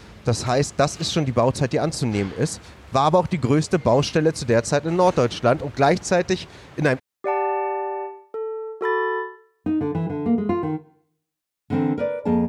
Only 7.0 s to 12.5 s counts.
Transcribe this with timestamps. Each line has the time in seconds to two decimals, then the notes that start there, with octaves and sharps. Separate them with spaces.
7.24 G4 D5 F#5 A5
8.34 A4
8.81 F#4 A4 B5 A6
9.66 D#4
9.81 D3
9.95 E3
10.10 D3
10.26 A#3
10.38 G#3
10.49 F4
10.63 D#3
11.70 D3 E3 C4 A#4
11.98 A#4 B4 D5
12.25 F2 A#3 G#4 A5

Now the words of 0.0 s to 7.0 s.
Das heißt, das ist schon die Bauzeit, die anzunehmen ist. War aber auch die größte Baustelle zu der Zeit in Norddeutschland und gleichzeitig in einem